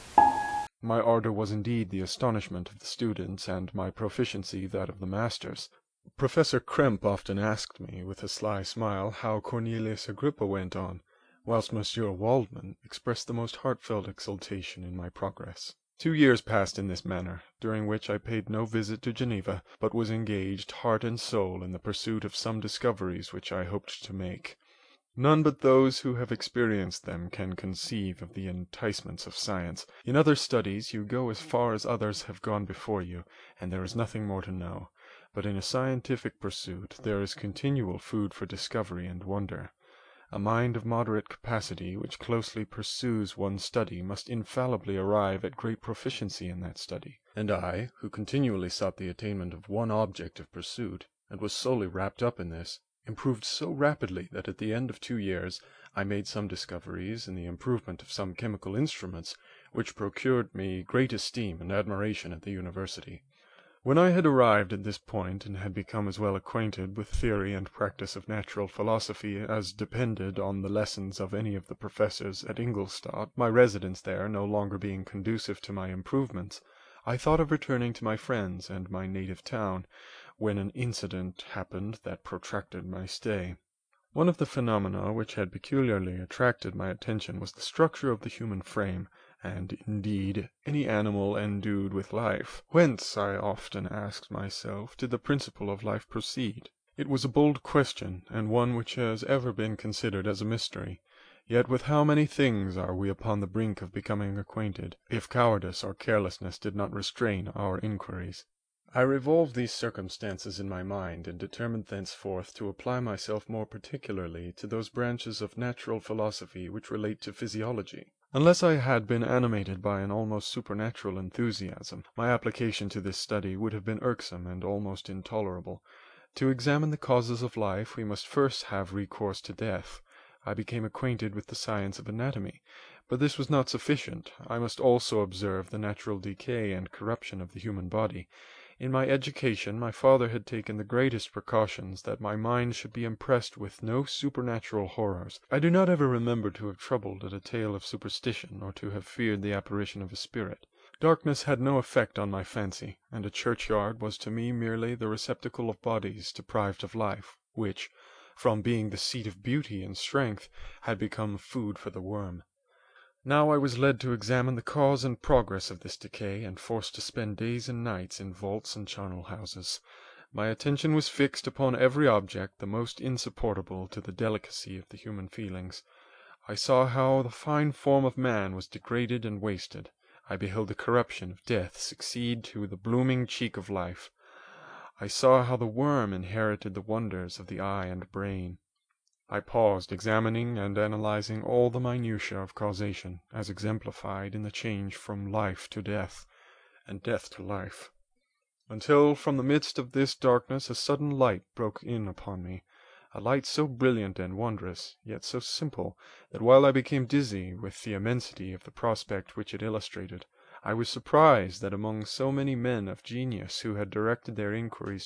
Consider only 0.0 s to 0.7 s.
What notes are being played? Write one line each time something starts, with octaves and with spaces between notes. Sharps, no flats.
G#5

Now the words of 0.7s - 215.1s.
My ardour was indeed the astonishment of the students, and my proficiency that of the masters. Professor Krempe often asked me, with a sly smile, how Cornelius Agrippa went on whilst Monsieur Waldman expressed the most heartfelt exultation in my progress. Two years passed in this manner, during which I paid no visit to Geneva, but was engaged heart and soul in the pursuit of some discoveries which I hoped to make. None but those who have experienced them can conceive of the enticements of science. In other studies you go as far as others have gone before you, and there is nothing more to know; but in a scientific pursuit there is continual food for discovery and wonder. A mind of moderate capacity which closely pursues one study must infallibly arrive at great proficiency in that study; and I, who continually sought the attainment of one object of pursuit, and was solely wrapped up in this, improved so rapidly that at the end of two years I made some discoveries in the improvement of some chemical instruments which procured me great esteem and admiration at the university. When I had arrived at this point and had become as well acquainted with theory and practice of natural philosophy as depended on the lessons of any of the professors at Ingolstadt, my residence there no longer being conducive to my improvements, I thought of returning to my friends and my native town, when an incident happened that protracted my stay. One of the phenomena which had peculiarly attracted my attention was the structure of the human frame and, indeed, any animal endued with life. Whence, I often asked myself, did the principle of life proceed? It was a bold question, and one which has ever been considered as a mystery. Yet with how many things are we upon the brink of becoming acquainted, if cowardice or carelessness did not restrain our inquiries! I revolved these circumstances in my mind, and determined thenceforth to apply myself more particularly to those branches of natural philosophy which relate to physiology. Unless I had been animated by an almost supernatural enthusiasm, my application to this study would have been irksome and almost intolerable. To examine the causes of life we must first have recourse to death. I became acquainted with the science of anatomy, but this was not sufficient; I must also observe the natural decay and corruption of the human body. In my education my father had taken the greatest precautions that my mind should be impressed with no supernatural horrors. I do not ever remember to have troubled at a tale of superstition, or to have feared the apparition of a spirit. Darkness had no effect on my fancy, and a churchyard was to me merely the receptacle of bodies deprived of life, which, from being the seat of beauty and strength, had become food for the worm. Now I was led to examine the cause and progress of this decay, and forced to spend days and nights in vaults and charnel houses. My attention was fixed upon every object the most insupportable to the delicacy of the human feelings. I saw how the fine form of man was degraded and wasted. I beheld the corruption of death succeed to the blooming cheek of life. I saw how the worm inherited the wonders of the eye and brain. I paused, examining and analyzing all the minutiae of causation, as exemplified in the change from life to death, and death to life, until from the midst of this darkness a sudden light broke in upon me a light so brilliant and wondrous, yet so simple, that while I became dizzy with the immensity of the prospect which it illustrated. I was surprised that among so many men of genius who had directed their inquiries